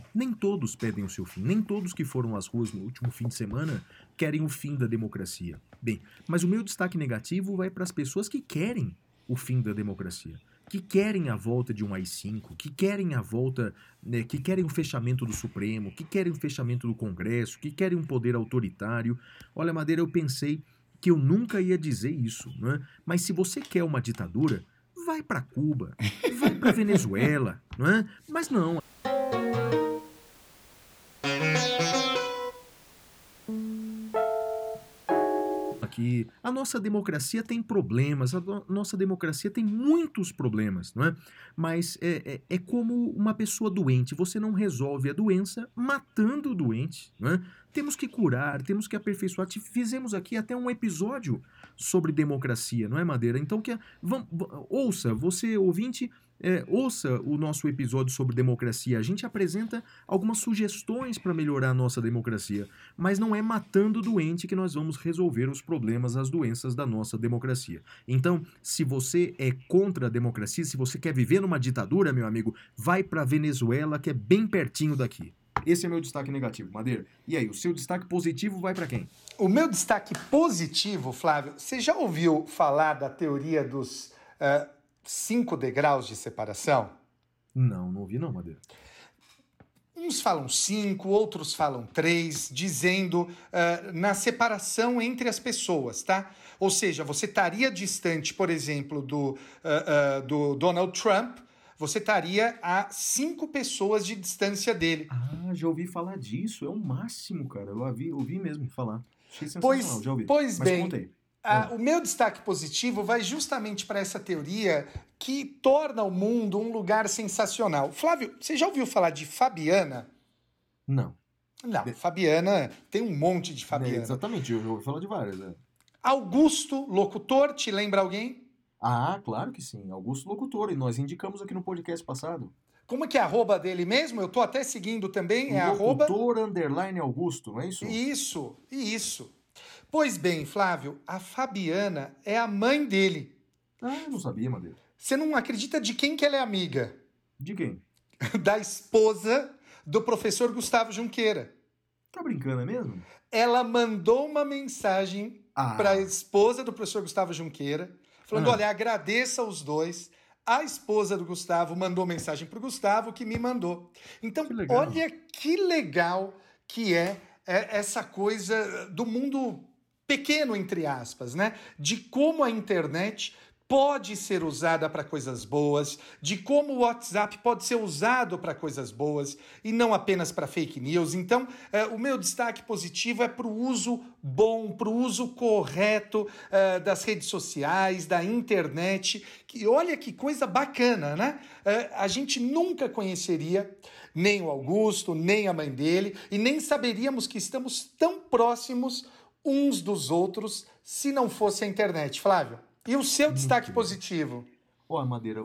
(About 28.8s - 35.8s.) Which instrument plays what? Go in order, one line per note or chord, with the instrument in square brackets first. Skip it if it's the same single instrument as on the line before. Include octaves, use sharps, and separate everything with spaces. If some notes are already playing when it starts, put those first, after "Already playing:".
[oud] C4 C#4
A#3 F#4
B2 A#3 B3
D#4 A#4
[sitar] C#3
D#3
B3
E3
C4
B4
[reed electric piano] A3
A4 E5 F5
D#4 E4 F#4 G#4 C#5 G#5